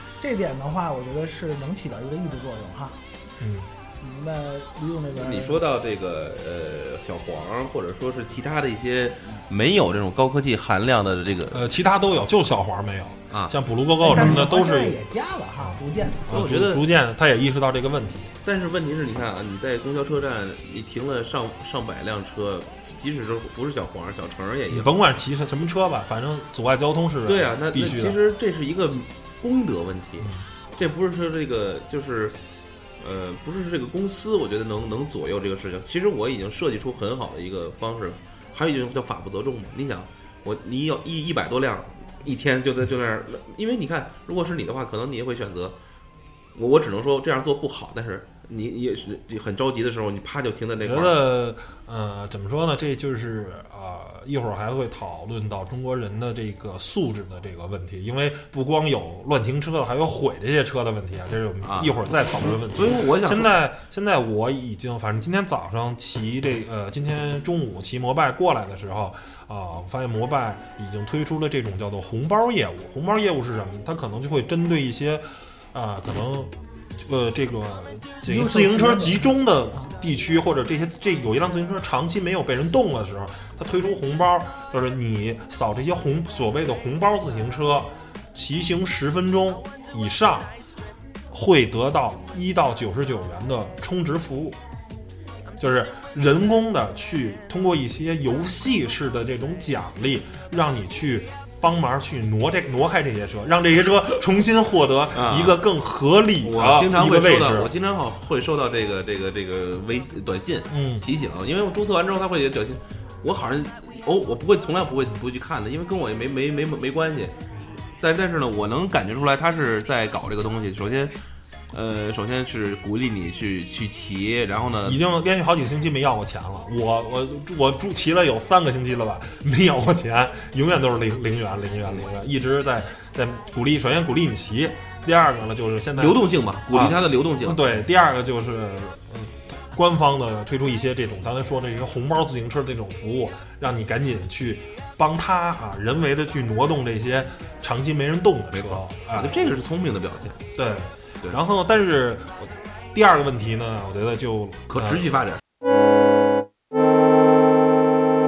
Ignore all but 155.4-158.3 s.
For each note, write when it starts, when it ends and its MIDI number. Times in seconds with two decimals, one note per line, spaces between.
155.64 156.39 44
155.64 156.39 61
155.64 156.39 71
156.74 158.25 51
156.74 158.25 60
156.74 158.25 69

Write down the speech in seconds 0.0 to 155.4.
这点的话，我觉得是能起到一个抑制作用哈。嗯，嗯那李勇那边，你说到这个呃小黄，或者说是其他的一些没有这种高科技含量的这个呃，其他都有，就小黄没有。啊，像补录购购什么的都是也加了哈，逐渐。的我觉得逐逐渐他也意识到这个问题。但是问题是，你看啊，你在公交车站，你停了上上百辆车，即使是不是小黄小程也一样。甭管骑什什么车吧，反正阻碍交通是对啊，那那必须的。其实这是一个公德问题，嗯这不是说这个就是，呃，不是这个公司，我觉得能能左右这个事情。其实我已经设计出很好的一个方式了，还有一种叫法不责众嘛。你想，我你有一一百多辆，一天就在就那儿，因为你看，如果是你的话，可能你也会选择。我我只能说这样做不好，但是你你也是很着急的时候，你啪就停在那我觉块儿。得，呃，怎么说呢？这就是呃，一会儿还会讨论到中国人的这个素质的这个问题，因为不光有乱停车，还有毁这些车的问题啊，这是我们啊一会儿再讨论问题。所以我想现在现在我已经，反正今天早上骑这呃，今天中午骑摩拜过来的时候啊、我发现摩拜已经推出了这种叫做红包业务。红包业务是什么？它可能就会针对一些啊、可能呃这个这个自行车集中的地区，或者这些这有一辆自行车长期没有被人动的时候，它推出红包，就是你扫这些红所谓的红包自行车，骑行十分钟以上。会得到一到九十九元的充值服务，就是人工的去通过一些游戏式的这种奖励，让你去帮忙去挪这挪开这些车，让这些车重新获得一个更合理我的经常会收到，我。经常好会收到这个这个这个微短信嗯提醒，因为我注册完之后他会有短信，我好像哦我不会从来不会不会去看的，因为跟我也没没没没关系。但但是呢，我能感觉出来他是在搞这个东西。首先，呃，首先是鼓励你去去骑，然后呢已，经连续好几个星期没要过钱了，我我我住骑了有三个星期了吧，没要过钱，永远都是零零元零元零元，一直在在鼓励。首先鼓励你骑，第二个呢就是现在流动性嘛，鼓励它的流动性。嗯对，第二个就是呃，官方的推出一些这种刚才说的一个红包自行车这种服务，让你赶紧去帮他啊，人为的去挪动这些长期没人动的车没错，我啊这个是聪明的表现，对。对然后，但是我第二个问题呢，我觉得就可持续发展。